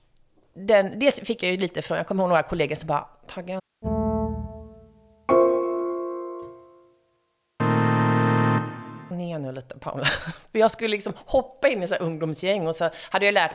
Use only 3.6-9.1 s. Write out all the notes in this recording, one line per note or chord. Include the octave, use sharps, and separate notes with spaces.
A#1 D#2 G#3 A3
F4 A#4 C5 E5 C#6
A#2 D#3 A3 C4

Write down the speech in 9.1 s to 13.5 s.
ner nu lite Paula. För jag skulle liksom hoppa in i så här ungdomsgäng och så hade jag lärt